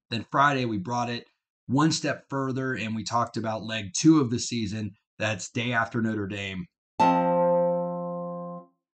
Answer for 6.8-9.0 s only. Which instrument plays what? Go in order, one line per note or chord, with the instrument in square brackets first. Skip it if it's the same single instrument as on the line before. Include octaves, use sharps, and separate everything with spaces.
[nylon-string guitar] F3 C4 C5 D#5 A5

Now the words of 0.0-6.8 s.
Then Friday, we brought it one step further and we talked about leg two of the season. That's day after Notre Dame